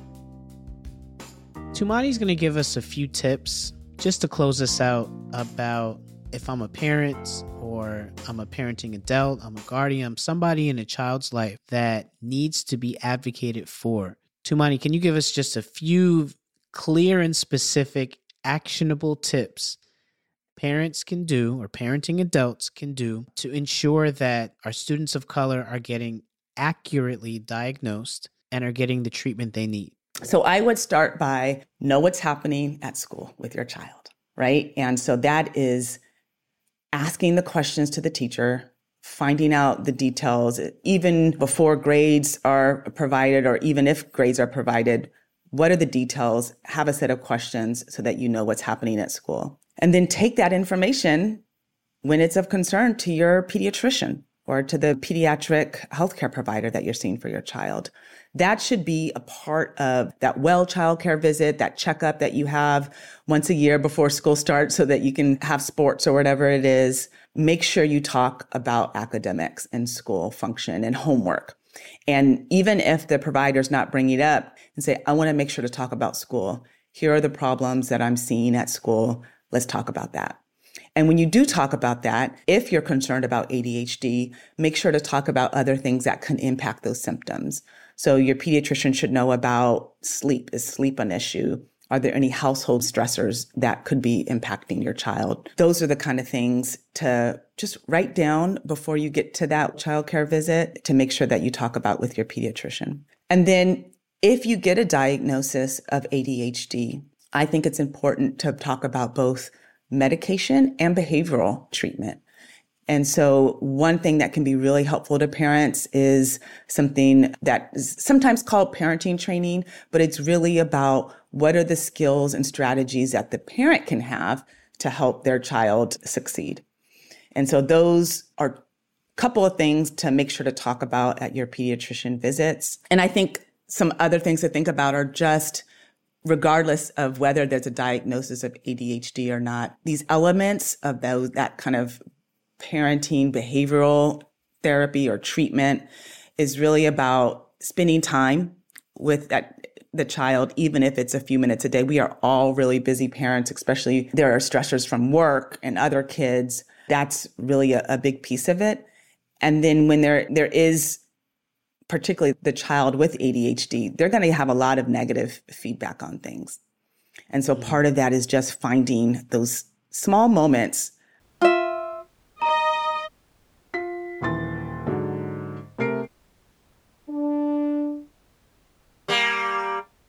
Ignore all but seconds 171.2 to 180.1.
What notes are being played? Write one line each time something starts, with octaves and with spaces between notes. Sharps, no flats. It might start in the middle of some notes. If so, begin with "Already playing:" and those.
F4 E5
D#5 A#5
F4 B6
D#1 D#2 E3 C6 A6
G#2 D3 F#3
C3 A3 A#4 C7 D7
D4
G3 A#3